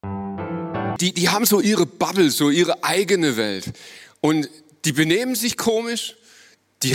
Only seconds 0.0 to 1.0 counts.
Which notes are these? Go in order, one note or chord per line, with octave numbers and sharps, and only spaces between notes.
G2
E3 F3 A4
A2 G3 D4 C#5 E5 F#5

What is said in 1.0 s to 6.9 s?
die, die haben so ihre Bubble, so ihre eigene Welt. Und die benehmen sich komisch, die